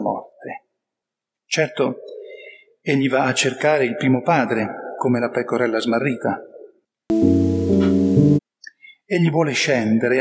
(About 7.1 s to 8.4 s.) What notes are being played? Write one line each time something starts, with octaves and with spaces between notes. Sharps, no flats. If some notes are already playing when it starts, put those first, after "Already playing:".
Already playing: A3 E4
F#2
G3
D3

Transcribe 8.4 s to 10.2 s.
Egli vuole scendere